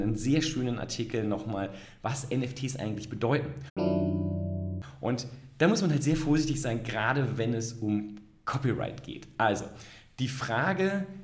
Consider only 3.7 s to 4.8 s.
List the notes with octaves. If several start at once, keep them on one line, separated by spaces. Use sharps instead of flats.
F#2 D#3 F3 F#3 D4 E4